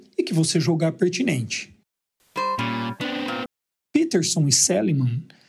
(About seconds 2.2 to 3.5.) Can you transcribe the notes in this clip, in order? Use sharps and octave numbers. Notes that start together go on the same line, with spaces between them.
G3 C5
A#2 G3 C#4
B3 C4 D4
A#2